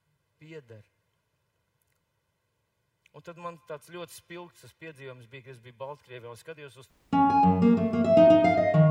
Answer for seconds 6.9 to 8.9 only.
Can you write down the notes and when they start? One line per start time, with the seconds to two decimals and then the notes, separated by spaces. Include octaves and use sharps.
7.13 C#4
7.30 G#5
7.43 F#2
7.62 A#3
7.77 A3
7.93 A#3
8.04 E5
8.17 D#4
8.30 D#4
8.44 F5
8.57 D#5
8.74 D#3